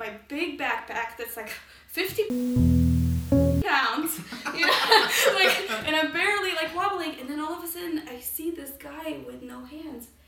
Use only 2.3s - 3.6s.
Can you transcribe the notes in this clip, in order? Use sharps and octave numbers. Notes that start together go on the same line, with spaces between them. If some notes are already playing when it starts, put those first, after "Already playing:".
Already playing: B3
E2 B2
E2 B2 C#4